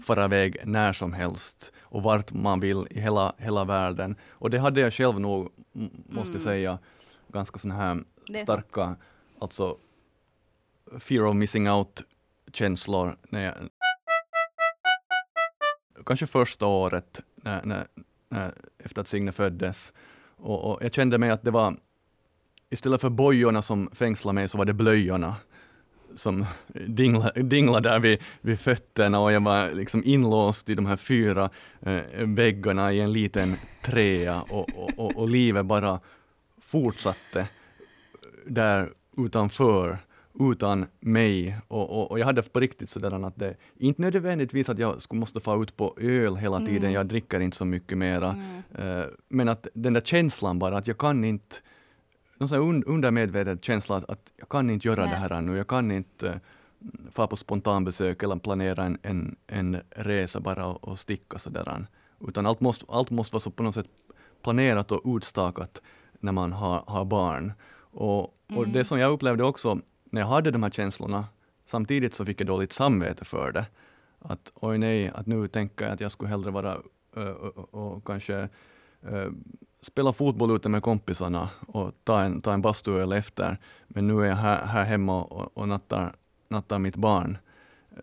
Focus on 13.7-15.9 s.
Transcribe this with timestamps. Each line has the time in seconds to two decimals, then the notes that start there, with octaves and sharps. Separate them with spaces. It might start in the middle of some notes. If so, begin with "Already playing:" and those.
13.83 F#5
14.09 E5
14.35 E5
14.60 E5
14.85 F#5
15.11 F#5
15.37 E5
15.62 D5